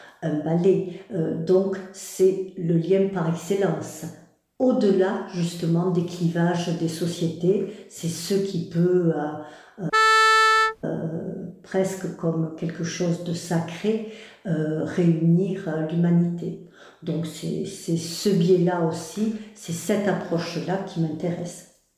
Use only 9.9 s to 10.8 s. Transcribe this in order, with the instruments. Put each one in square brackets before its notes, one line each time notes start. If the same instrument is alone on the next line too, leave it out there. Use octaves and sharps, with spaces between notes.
[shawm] A4